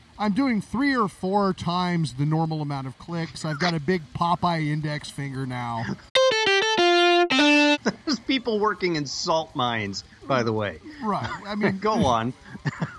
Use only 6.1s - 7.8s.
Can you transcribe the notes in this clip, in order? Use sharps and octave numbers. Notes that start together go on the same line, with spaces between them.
C5
A4
G4
A4
F4
C4
D4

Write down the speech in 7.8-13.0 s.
there's people working in salt mines, by the way. Right. I mean, Go on.